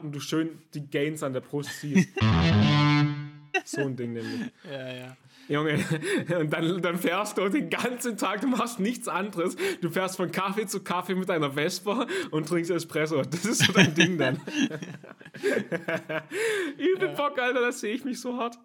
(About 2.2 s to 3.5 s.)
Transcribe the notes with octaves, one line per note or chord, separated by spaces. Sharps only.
A2
E2
E3
G#2
D3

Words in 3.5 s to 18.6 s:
so ein Ding nämlich. Ja, ja. Junge, und dann, dann fährst du den ganzen Tag, du machst nichts anderes. Du fährst von Kaffee zu Kaffee mit deiner Vespa und trinkst Espresso. Das ist so dein Ding dann. Übel ja. Bock, Alter, da sehe ich mich so hart.